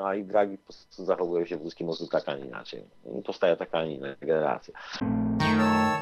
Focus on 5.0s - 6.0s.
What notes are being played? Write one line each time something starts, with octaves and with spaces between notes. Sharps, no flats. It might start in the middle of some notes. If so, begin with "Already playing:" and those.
A#1 A3 C4
F#2 D#3 A3 G5 A#5 C#6
C#5 A5 E6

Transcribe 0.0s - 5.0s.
A ich dragi po prostu zachowują się w ludzkim mózgu tak, a nie inaczej. I powstaje taka, a nie inna generacja.